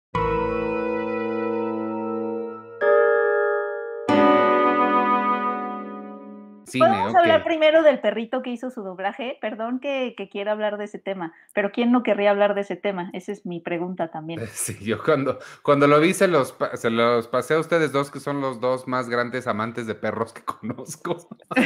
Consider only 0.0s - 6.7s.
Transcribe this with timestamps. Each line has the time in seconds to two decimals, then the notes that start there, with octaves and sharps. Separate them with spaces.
0.15 A1 A2 A#4 B4 B5 C#6 E6
2.81 G#4 A#4 D5 G#6
4.09 G#3 B3 C#4 D4 F#4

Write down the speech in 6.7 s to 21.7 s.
Cine, Podemos hablar primero del perrito que hizo su doblaje. Perdón que, que quiera hablar de ese tema, pero ¿quién no querría hablar de ese tema? Esa es mi pregunta también. Sí, yo cuando, cuando lo vi se los, se los pasé a ustedes dos, que son los dos más grandes amantes de perros que conozco.